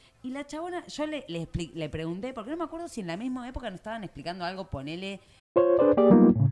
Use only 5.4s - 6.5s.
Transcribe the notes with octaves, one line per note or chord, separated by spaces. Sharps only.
F4 C5 C#5
D4 G#4 B4 C5 D5
A#3 G4 G#4 D5
F#3 G3 A#3 B3 D#4 F4
A2 C#3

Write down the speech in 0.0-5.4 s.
Y la chabona, yo le, le, expli- le pregunté, porque no me acuerdo si en la misma época nos estaban explicando algo, ponele